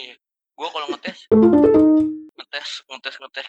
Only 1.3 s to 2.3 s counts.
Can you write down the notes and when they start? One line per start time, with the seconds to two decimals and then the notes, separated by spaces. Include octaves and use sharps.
1.32 A3
1.42 F4
1.53 D4
1.64 A4
1.74 D#4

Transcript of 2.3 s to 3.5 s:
ngetes ngetes ngetes